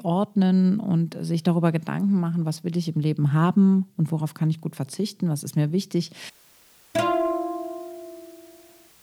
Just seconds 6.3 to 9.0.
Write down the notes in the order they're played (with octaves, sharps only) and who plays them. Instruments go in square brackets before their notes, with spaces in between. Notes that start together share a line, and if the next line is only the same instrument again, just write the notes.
[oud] E4 F4